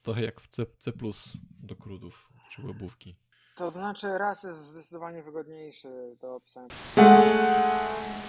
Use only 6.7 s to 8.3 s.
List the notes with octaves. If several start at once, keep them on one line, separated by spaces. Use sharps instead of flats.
G#3 A3 F#5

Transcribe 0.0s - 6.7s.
trochę jak w C, C do krudów czy webówki. To znaczy raz jest zdecydowanie wygodniejszy do opisania